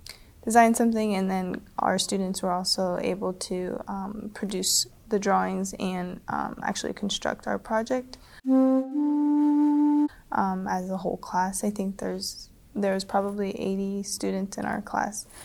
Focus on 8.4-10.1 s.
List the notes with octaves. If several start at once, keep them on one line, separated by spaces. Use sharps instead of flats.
C4
D4